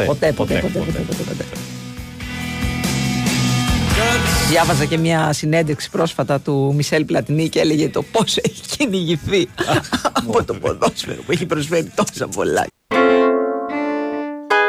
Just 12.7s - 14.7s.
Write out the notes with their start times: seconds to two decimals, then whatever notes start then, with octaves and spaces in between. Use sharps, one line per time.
12.91 A3 C4 C#4 F4
13.70 D4
14.50 G#4 B4 D#5 G#5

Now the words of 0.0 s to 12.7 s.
Ποτέ, ποτέ, ποτέ, ποτέ, ποτέ, ποτέ. Διάβαζα και μια συνέντευξη πρόσφατα του Μισελ Πλατινί και έλεγε το πόσο έχει κυνηγηθεί από το ποδόσφαιρο που έχει προσφέρει τόσα πολλά.